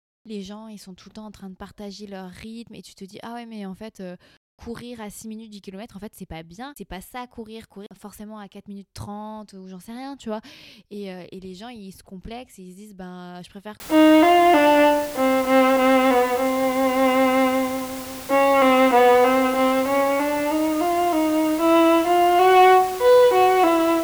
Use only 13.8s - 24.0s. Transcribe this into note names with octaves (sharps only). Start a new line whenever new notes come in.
D#4
F4
D4
C4
C4
C4
B3
C4
C#4
C4
B3
C4
C4
C#4
D4
D#4
F4
D#4
E4
F4
F#4
B4
F#4
E4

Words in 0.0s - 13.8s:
les gens, ils sont tout le temps en train de partager leur rythme et tu te dis, ah ouais, mais en fait, courir à 6 minutes du kilomètre, en fait, c'est pas bien. C'est pas ça, courir, courir forcément à 4 minutes 30 ou j'en sais rien, tu vois. Et, euh, et les gens, ils se complexent et ils se disent, ben, je préfère